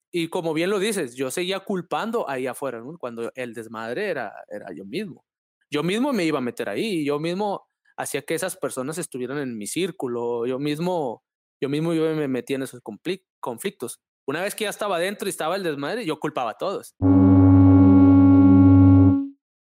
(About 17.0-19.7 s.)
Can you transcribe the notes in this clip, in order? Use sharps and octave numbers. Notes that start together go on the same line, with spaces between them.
G2 C#4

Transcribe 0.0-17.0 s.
y como bien lo dices, yo seguía culpando ahí afuera, ¿no? Cuando el desmadre era, era yo mismo. Yo mismo me iba a meter ahí, yo mismo hacía que esas personas estuvieran en mi círculo, yo mismo, yo mismo yo me metía en esos conflictos. Una vez que ya estaba dentro y estaba el desmadre, yo culpaba a todos.